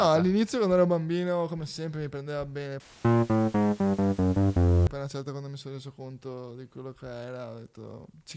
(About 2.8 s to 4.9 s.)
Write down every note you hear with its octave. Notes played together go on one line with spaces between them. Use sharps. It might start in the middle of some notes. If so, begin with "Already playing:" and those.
A#2
A2
G#2
G2
G2
F#2
G2
F2